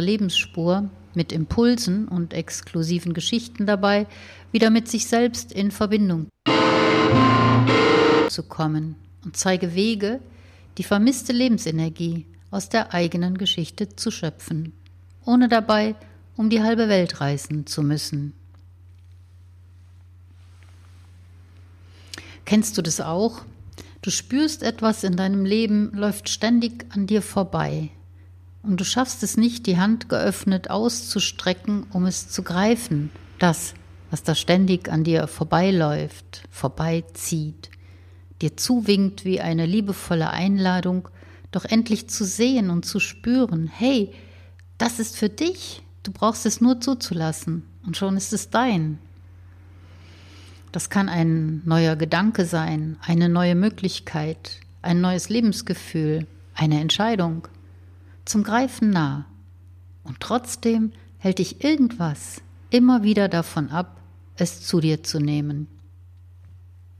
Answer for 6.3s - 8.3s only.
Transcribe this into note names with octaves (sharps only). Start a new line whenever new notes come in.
D#4 E4 A4 C5
A#2 C4
D#4 A4 A#4 C5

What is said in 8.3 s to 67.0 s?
zu kommen und zeige Wege, die vermisste Lebensenergie aus der eigenen Geschichte zu schöpfen, ohne dabei um die halbe Welt reisen zu müssen. Kennst du das auch? Du spürst etwas in deinem Leben, läuft ständig an dir vorbei. Und du schaffst es nicht, die Hand geöffnet auszustrecken, um es zu greifen. Das, was da ständig an dir vorbeiläuft, vorbeizieht, dir zuwinkt wie eine liebevolle Einladung, doch endlich zu sehen und zu spüren, hey, das ist für dich, du brauchst es nur zuzulassen und schon ist es dein. Das kann ein neuer Gedanke sein, eine neue Möglichkeit, ein neues Lebensgefühl, eine Entscheidung. Zum Greifen nah. Und trotzdem hält dich irgendwas immer wieder davon ab, es zu dir zu nehmen.